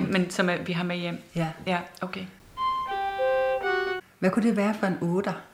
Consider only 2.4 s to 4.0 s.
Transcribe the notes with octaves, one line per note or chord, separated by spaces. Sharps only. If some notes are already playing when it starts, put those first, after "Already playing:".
C6
G4 G5
C5
F#4 G4 F#5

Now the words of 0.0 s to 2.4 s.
men som vi har med hjem. ja. Ja, okay.